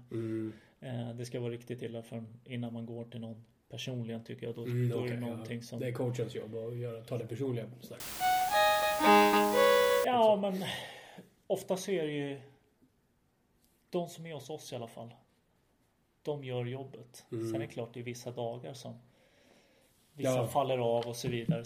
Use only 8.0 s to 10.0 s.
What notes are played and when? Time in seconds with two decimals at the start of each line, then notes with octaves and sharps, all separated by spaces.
8.20 F#5
8.50 D#5 G#5
9.01 G#3 D#4
9.52 B4 C#5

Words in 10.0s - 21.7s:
Ja, men ofta så är det ju de som är hos oss i alla fall de gör jobbet. Mm. Sen är det klart det är vissa dagar som vissa ja. faller av och så vidare.